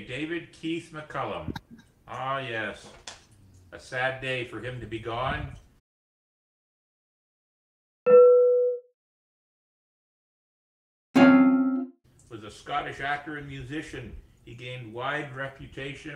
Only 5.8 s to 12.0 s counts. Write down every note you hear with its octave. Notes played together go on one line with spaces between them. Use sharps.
B4
C4 C#4 F4 F5